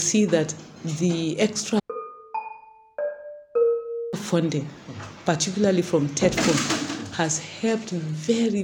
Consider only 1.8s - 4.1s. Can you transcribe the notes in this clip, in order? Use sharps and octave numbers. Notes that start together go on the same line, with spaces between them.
A4
A5
D5
A#4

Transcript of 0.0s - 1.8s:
see that the extra